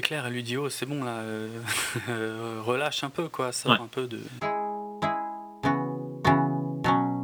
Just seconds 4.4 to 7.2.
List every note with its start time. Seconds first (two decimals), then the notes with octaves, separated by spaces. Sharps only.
4.41 G#3 E4 G#4
5.02 G#3 E4 G#4
5.63 C#3 E3 B3 F#4
6.25 C#3 E3 B3 F#4
6.84 B2 F#3 C#4